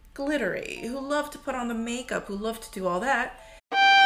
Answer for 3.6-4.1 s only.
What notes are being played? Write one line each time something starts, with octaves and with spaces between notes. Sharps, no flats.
G5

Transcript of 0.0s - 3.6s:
glittery, who love to put on the makeup, who love to do all that.